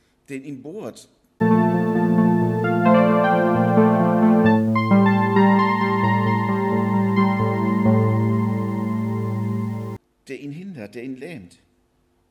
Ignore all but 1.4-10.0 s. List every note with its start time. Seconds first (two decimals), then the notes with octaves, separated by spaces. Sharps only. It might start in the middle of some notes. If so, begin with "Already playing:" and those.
Already playing: A#2 F3 A3 A5
1.51 A3
1.74 F3
1.95 F3
2.18 A3
2.41 A#2
2.63 F3 F5
2.85 A3 C5
2.94 D5
3.09 A3
3.24 G5
3.32 F3
3.55 A#2
3.77 A3
4.00 F3
4.22 A3
4.44 A2 A5
4.67 A2
4.75 C6
4.91 G3
5.06 A5
5.12 G3
5.36 G3 A#5
5.59 G3 C6
5.81 G3 C6
6.03 A2 A#5
6.26 A2 C6
6.49 G3
6.72 A2
6.94 G3
7.16 G3 C6
7.39 A2
7.61 A2
7.85 A2